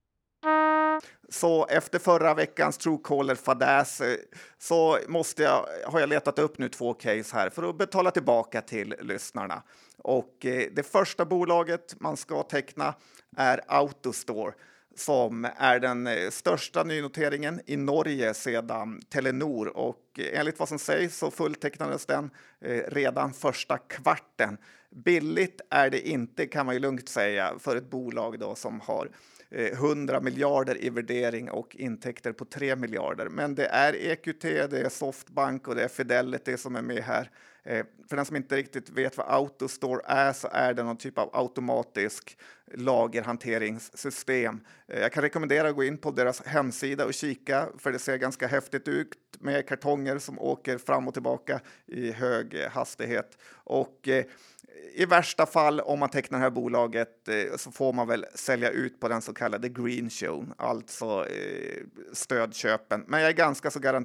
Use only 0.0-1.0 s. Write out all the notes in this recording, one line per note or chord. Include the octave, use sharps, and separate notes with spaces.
D#4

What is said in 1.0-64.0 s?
Så efter förra veckans Truecaller-fadäs eh, så måste jag, har jag letat upp nu två case här för att betala tillbaka till lyssnarna. Och eh, det första bolaget man ska teckna är Autostore som är den eh, största nynoteringen i Norge sedan Telenor och enligt vad som sägs så fulltecknades den eh, redan första kvarten. Billigt är det inte kan man ju lugnt säga för ett bolag då som har eh, 100 miljarder i värdering och intäkter på 3 miljarder. Men det är EQT, det är Softbank och det är Fidelity som är med här. Eh, för den som inte riktigt vet vad Autostore är så är det någon typ av automatisk lagerhanteringssystem. Eh, jag kan rekommendera att gå in på deras hemsida och kika för det ser ganska häftigt ut med kartonger som åker fram och tillbaka i hög hastighet. Och eh, i värsta fall, om man tecknar det här bolaget, eh, så får man väl sälja ut på den så kallade green show, alltså eh, stödköpen. Men jag är ganska så